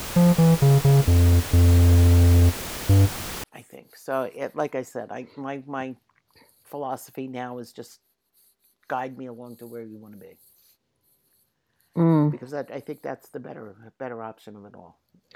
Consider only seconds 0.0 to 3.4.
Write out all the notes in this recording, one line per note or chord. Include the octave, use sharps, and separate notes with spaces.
F3
E3
C#3
C#3
F2
F2
G2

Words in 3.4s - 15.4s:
I think so. It, like I said, I my my philosophy now is just guide me along to where you want to be Mm. because that, I think that's the better better option of it all.